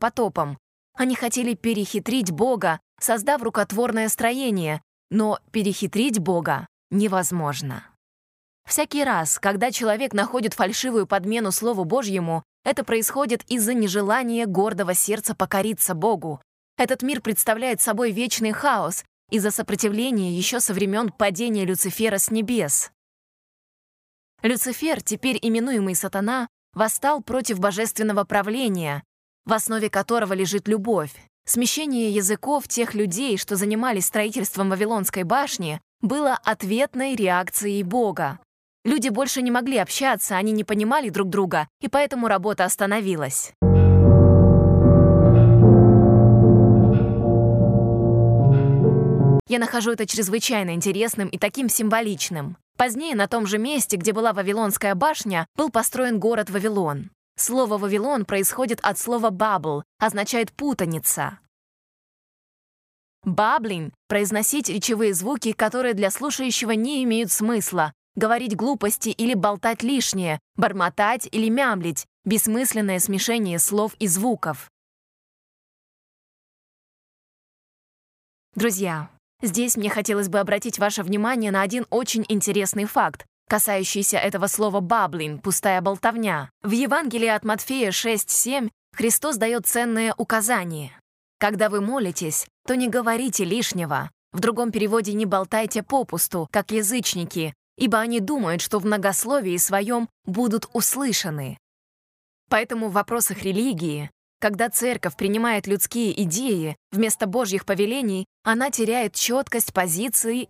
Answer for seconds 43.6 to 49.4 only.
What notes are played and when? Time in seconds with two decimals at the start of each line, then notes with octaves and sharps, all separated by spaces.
43.62 F#1
44.02 E2 B2
44.42 F#1
44.81 E2 B2
45.22 A#1
45.61 G#2 F3 A3 C4
46.01 A#1
46.41 G#2 F3 A3 C4
46.80 C2
47.21 A#2 F3
47.60 C2
48.00 A#2 F3
48.40 C#3
48.79 F#3 A3
49.20 C#3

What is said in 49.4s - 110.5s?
Я нахожу это чрезвычайно интересным и таким символичным. Позднее на том же месте, где была Вавилонская башня, был построен город Вавилон. Слово «Вавилон» происходит от слова «бабл», означает «путаница». Баблин— произносить речевые звуки, которые для слушающего не имеют смысла, говорить глупости или болтать лишнее, бормотать или мямлить, бессмысленное смешение слов и звуков. Друзья, здесь мне хотелось бы обратить ваше внимание на один очень интересный факт, касающийся этого слова «баблин»— пустая болтовня. В Евангелии от Матфея 6.7 Христос дает ценное указание. «Когда вы молитесь, то не говорите лишнего. В другом переводе не болтайте попусту, как язычники, ибо они думают, что в многословии своем будут услышаны». Поэтому в вопросах религии, когда церковь принимает людские идеи вместо Божьих повелений, она теряет четкость позиции